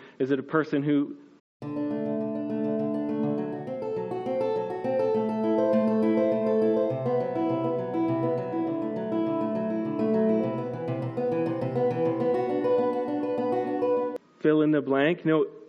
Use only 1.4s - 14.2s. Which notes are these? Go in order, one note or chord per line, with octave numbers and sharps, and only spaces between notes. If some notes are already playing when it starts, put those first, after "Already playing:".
D3
D4
A3
D3
D3
D4
A3
D3
D3
D4
A3
D3
F#3
F#4
C4
A4
F#3
F#4
C4
A4
F#3
F#4
C4
A4
A3
A4
E4
C5
A3
A4
E4
C5
A3
A4
E4
C5
C3
B3
F#3
E4
C3
B3
F#3
E4
C3
B3
F#3
E4
D3
A3
F#3
E4
D3
A3
F#3
E4
D3
A3
F#3
E4
C3
B3
E3
C3
C3
B3
E3
C3
C3
B3
E3
C3
B3
F#4
D4
B4
B3
F#4
D4
B4
B3
F#4
D4
B4
B3